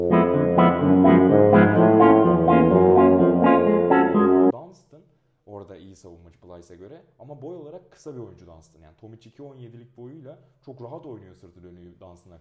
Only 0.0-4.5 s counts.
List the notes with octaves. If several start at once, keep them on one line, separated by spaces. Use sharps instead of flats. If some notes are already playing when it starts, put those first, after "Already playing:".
Already playing: F2
F3 G#3 B3 E4
D3
F3 G#3 B3 E4
F#2 D3
F3 G#3 B3 E4
G#2 D3
F3 G#3 B3 E4
A2 F3
A#3 C#4 F4
E2 F3
A#3 C#4 F4
F#2 F3
A#3 C#4 F4
F2 F3
A#3 C#4 F4
G#3
C#4 F#4 A4
F#2 G#3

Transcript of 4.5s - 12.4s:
Dunstan Orada iyi savunmacı Plyce'e göre. Ama boy olarak kısa bir oyuncu Dunstan. Yani Tomic 2.17'lik boyuyla çok rahat oynuyor sırtı dönüyor Dunstan'a